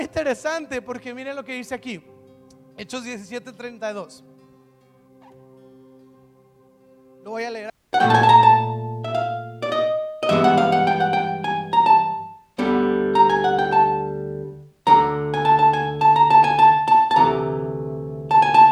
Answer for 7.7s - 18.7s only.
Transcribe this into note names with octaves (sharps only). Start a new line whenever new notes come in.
F#5
A#2 F#3 A3 G5
A5
G#5
A5
A#5
A5
E5
F5
D5
D#5
D#5
G2 E3 G#3 B3 E5
F#5
F5
F#5
G5
F#5
G5
G#5
A#5
A5
D2 D3 G3 B3
A#5
G#5
F#5
G5
A5
D2 D3 F#3 A#5
G#5
A5
A5
G#5
A5
A#5
A5
G#5
A5
A5
A5
D2 C3 E3 A3 A#5
A5
G#5
A5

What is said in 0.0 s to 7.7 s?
interesante porque miren lo que dice aquí. Hechos 17, 32. Voy a leer